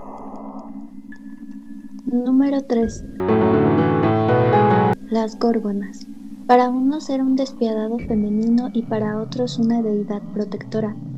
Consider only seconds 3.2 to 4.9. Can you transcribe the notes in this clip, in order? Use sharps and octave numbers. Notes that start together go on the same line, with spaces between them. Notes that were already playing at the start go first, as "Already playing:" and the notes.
Already playing: F#2 F#3
A2 A3
F#2 F#3
D3
E3
E3
A2 A3
B2 B3
G#3 G#4
F#3 F#4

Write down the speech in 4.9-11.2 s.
Las Górgonas. Para unos era un despiadado femenino y para otros una deidad protectora.